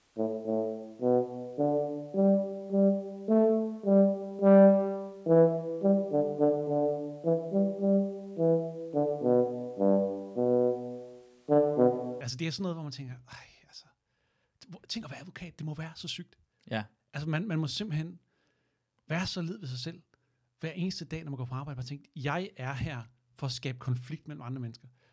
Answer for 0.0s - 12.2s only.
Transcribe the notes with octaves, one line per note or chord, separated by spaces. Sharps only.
A2
A2
B2
D3
G3
G3
A3
G3
G3
E3
G3
D3
D3
D3
E3
G3
G3
E3
D3
B2
G2
B2
D3
B2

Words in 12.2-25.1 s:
Altså det er sådan noget, hvor man tænker, ej, altså, tænk at være advokat, det må være så sygt. ja. Altså, man, man må simpelthen være så led ved sig selv. Hver eneste dag, når man går på arbejde, man tænker, jeg er her for at skabe konflikt mellem andre mennesker.